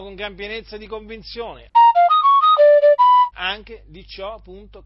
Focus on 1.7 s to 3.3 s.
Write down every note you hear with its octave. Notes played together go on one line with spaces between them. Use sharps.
A#5
F5
D#6
C#6
D#6
D5
D5
B5